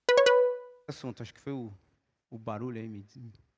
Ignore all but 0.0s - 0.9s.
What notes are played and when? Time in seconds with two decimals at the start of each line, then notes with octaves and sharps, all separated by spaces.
0.09 B4
0.17 C#5
0.26 B4